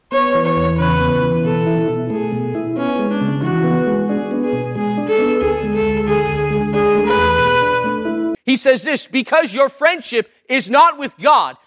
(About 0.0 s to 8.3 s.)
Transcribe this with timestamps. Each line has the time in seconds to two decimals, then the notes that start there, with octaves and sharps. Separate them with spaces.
0.12 B3 C#5
0.35 E3
0.45 C#5
0.57 E2
0.78 C#3 B4
1.01 B3
1.22 E3
1.45 B2 A4
1.66 E4
1.89 B2
2.10 A3 G#4
2.32 B2
2.55 E4
2.77 B3 C#4
2.99 G#3
3.10 D4
3.21 C#3
3.42 E3 F#4
3.64 B3
3.87 G#3
4.08 D4 G#4
4.31 B3
4.42 G#4
4.53 B2
4.76 G#3 G#4
4.98 D4
5.08 A4
5.18 B3
5.41 D2 G#4
5.63 G#3
5.74 A4
5.85 D2
6.07 D3 G#4
6.29 D2
6.51 G#3
6.73 D4 G#4
6.95 A3
7.06 B4
7.17 E2
7.39 B2
7.62 D4
7.84 A3
8.05 E4